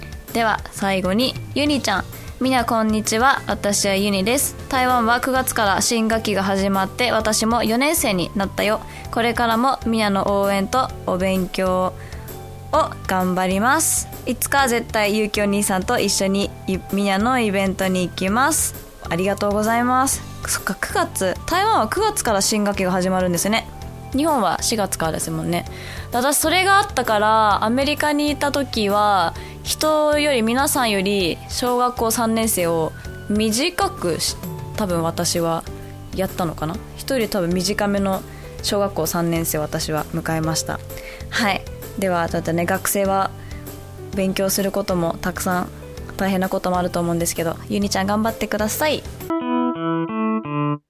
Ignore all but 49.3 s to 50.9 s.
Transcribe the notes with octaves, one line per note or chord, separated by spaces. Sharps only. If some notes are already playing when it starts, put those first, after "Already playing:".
Already playing: E4
B3
E3
A3
D3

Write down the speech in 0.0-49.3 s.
では最後にゆにちゃん。みなこんにちは。私はユニです。台湾は9月から新学期が始まって私も4年生になったよ。これからもみなの応援とお勉強を頑張ります。いつか絶対ゆうきお兄さんと一緒にみなのイベントに行きます。ありがとうございます。そっか9月。台湾は9月から新学期が始まるんですね。日本は4月からですもんね。私それがあったからアメリカにいた時は人より皆さんより小学校3年生を 短く多分私はやったのかな。人より多分短めの 小学校3年生を私は迎えました。はい。ではちょっとね学生は勉強することもたくさん大変なこともあると思うんですけどゆにちゃん頑張ってください。